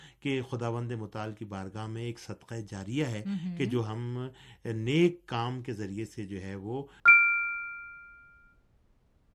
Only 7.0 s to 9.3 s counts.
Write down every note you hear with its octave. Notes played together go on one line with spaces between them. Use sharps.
F6 D7